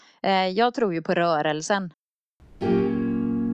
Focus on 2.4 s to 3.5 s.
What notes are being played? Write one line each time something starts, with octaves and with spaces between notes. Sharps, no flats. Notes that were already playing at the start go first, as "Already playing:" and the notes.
A#2 F#3 A#3 C#4 F4 G4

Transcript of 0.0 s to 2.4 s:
Eh, jag tror ju på rörelsen.